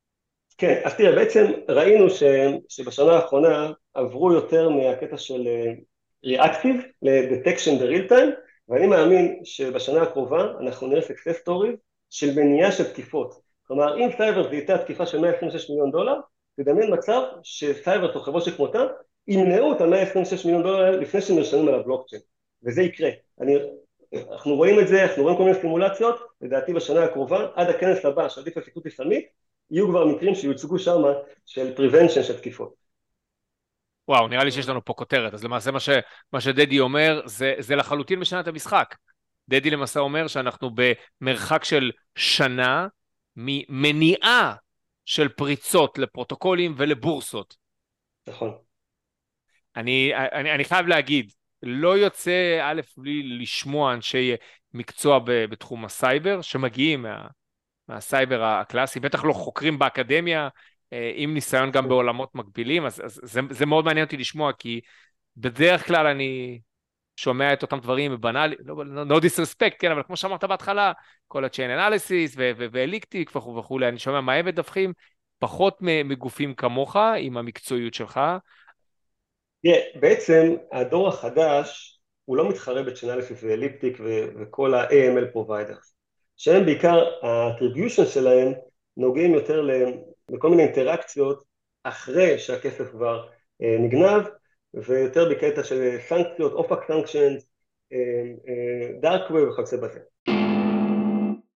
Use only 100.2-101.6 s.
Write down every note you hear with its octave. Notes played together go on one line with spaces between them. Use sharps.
G#3 A3 B3 D4 F4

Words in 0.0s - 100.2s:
כן, אז תראה, בעצם ראינו ש, שבשנה האחרונה עברו יותר מהקטע של Reactive ל-Detection ב-Real Time, ואני מאמין שבשנה הקרובה אנחנו נראה success story של מניעה של תקיפות. כלומר, אם סייבר זיהתה תקיפה של 126 מיליון דולר, תדמיין מצב שסייבר או חברות שכמותה ימנעו את ה-126 מיליון דולר לפני שהם נרשמים על הבלוקצ'יין, וזה יקרה. אני, אנחנו רואים את זה, אנחנו רואים כל מיני סימולציות, לדעתי בשנה הקרובה, עד הכנס הבא שעדיף על סיקות סמית, יהיו כבר מקרים שיוצגו שם של prevention של תקיפות. וואו, נראה לי שיש לנו פה כותרת, אז למעשה מה, ש, מה שדדי אומר זה, זה לחלוטין משנה את המשחק. דדי למעשה אומר שאנחנו במרחק של שנה ממניעה של פריצות לפרוטוקולים ולבורסות. נכון. אני, אני, אני חייב להגיד, לא יוצא א' בלי לשמוע אנשי מקצוע בתחום הסייבר שמגיעים מה, מהסייבר הקלאסי, בטח לא חוקרים באקדמיה אה, עם ניסיון גם בעולמות מקבילים, אז, אז זה, זה מאוד מעניין אותי לשמוע, כי בדרך כלל אני שומע את אותם דברים הבנאלי, לא, no disrespect, כן, אבל כמו שאמרת בהתחלה, כל ה-Chainalysis ו-Elliptic וכו' וכולי, אני שומע מה הם מדווחים, פחות מגופים כמוך, עם המקצועיות שלך. Yeah, בעצם הדור החדש, הוא לא מתחרה ב-Chainalysis ו-Elliptic וכל ה-AML providers. שהם בעיקר, ה-attribution שלהם נוגעים יותר לכל מיני אינטראקציות אחרי שהכסף כבר אה, נגנב, ויותר בקטע של סנקציות, OFAC sanctions, dark web וכיוצא בזה.